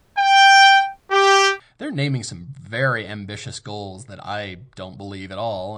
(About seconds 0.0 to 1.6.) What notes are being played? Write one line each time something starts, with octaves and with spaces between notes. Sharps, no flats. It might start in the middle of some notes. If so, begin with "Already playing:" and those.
G5
G4